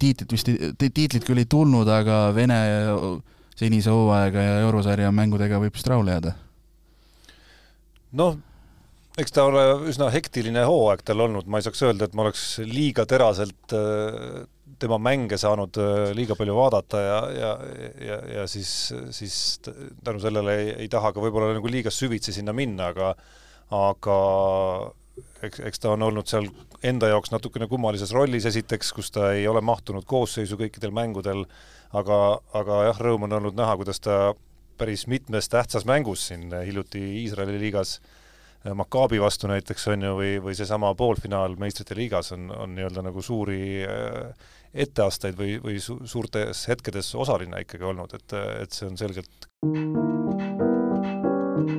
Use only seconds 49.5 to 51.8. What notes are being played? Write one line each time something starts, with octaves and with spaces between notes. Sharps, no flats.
D#3
A#3 E4 A#4
G3
B3 E4 A#4
G3
C#4 G4 B4
D#3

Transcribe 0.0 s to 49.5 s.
tiitlit vist, tiitlit küll ei tulnud, aga Vene senise hooaega ja eurosarja mängudega võib vist rahule jääda? noh, eks ta ole üsna hektiline hooaeg tal olnud, ma ei saaks öelda, et ma oleks liiga teraselt äh, tema mänge saanud äh, liiga palju vaadata ja, ja, ja, ja siis, siis tänu sellele ei, ei taha ka võib-olla nagu liiga süvitsi sinna minna, aga aga eks, eks ta on olnud seal enda jaoks natukene kummalises rollis esiteks, kus ta ei ole mahtunud koosseisu kõikidel mängudel, aga, aga jah, rõõm on olnud näha, kuidas ta päris mitmes tähtsas mängus siin hiljuti Iisraeli liigas Maccabi vastu näiteks on ju, või, või seesama poolfinaal meistrite liigas on, on nii-öelda nagu suuri etteasteid või, või su-, suurtes hetkedes osaline ikkagi olnud, et, et see on selgelt